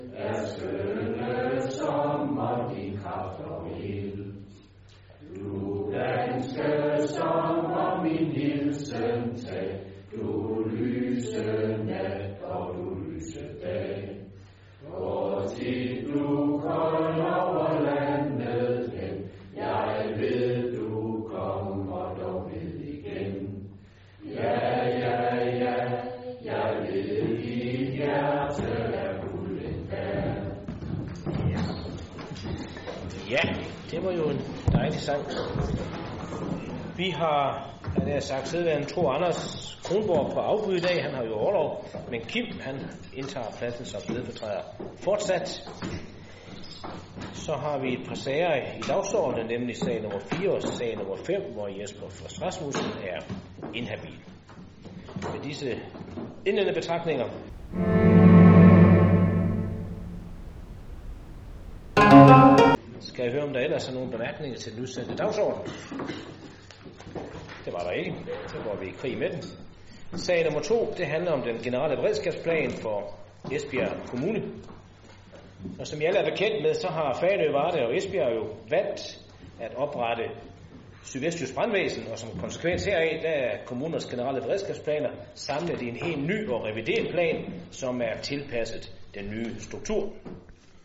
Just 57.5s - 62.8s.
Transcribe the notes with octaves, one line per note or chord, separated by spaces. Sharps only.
E2 G2 F3 F#3 A3
G#3 G#4
C#3
C4
A#4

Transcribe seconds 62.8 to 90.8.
skal jeg høre, om der ellers er nogle bemærkninger til den udsendte dagsorden. Det var der ikke. Så går vi i krig med den. Sag nummer to, det handler om den generelle beredskabsplan for Esbjerg Kommune. Og som I alle er bekendt med, så har Fanø, Varde og Esbjerg jo valgt at oprette Sydvestjysk Brandvæsen, og som konsekvens heraf, der er kommuners generelle beredskabsplaner samlet i en helt ny og revideret plan, som er tilpasset den nye struktur.